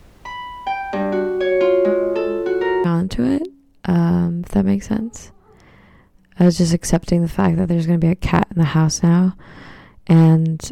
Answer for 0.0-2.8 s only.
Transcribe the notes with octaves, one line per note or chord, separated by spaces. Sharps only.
B5
G5
G2
F#4
C#5
F4
G#3
A4
F#4
A#4